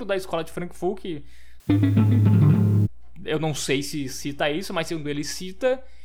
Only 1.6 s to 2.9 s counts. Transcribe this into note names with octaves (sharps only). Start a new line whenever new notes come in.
G#2 D4
C#4
G#2 A3
B3
G#2 F#3
F3
D3
G#2 F3